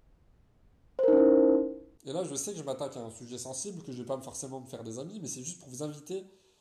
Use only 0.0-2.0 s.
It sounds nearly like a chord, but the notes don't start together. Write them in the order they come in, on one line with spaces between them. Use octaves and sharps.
C5 A#4 D#4 C#4 E4